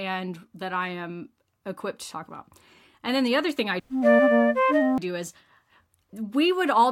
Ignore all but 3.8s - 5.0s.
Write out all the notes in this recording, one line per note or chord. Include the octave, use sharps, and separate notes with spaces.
C4
A#3 D5
C4
A#3
C5
D4 D#5
C4